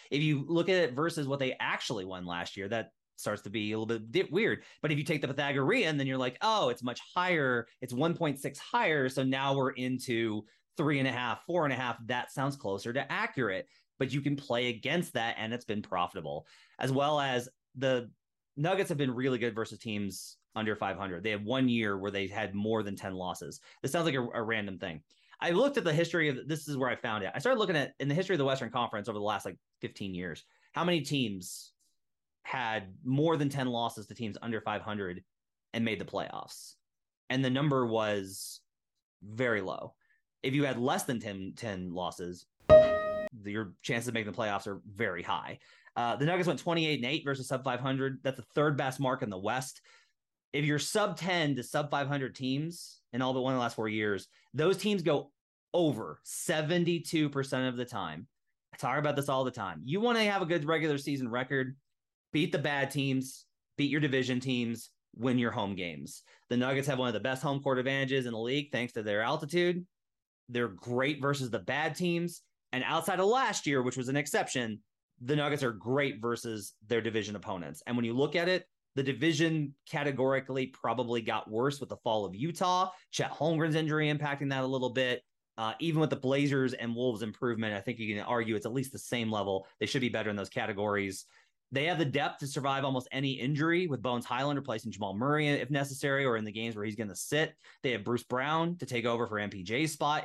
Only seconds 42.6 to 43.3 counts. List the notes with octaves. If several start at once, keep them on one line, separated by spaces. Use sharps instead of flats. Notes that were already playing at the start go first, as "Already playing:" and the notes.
D#5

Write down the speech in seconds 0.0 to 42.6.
If you look at it versus what they actually won last year, that starts to be a little bit weird. But if you take the Pythagorean, then you're like, oh, it's much higher. It's 1.6 higher. So now we're into three and a half, four and a half. That sounds closer to accurate. But you can play against that, and it's been profitable. As well as the Nuggets have been really good versus teams under 500. They have one year where they had more than 10 losses. This sounds like a, a random thing. I looked at the history of this is where I found it. I started looking at in the history of the Western Conference over the last like 15 years. How many teams had more than 10 losses to teams under 500 and made the playoffs. And the number was very low. If you had less than 10, 10 losses,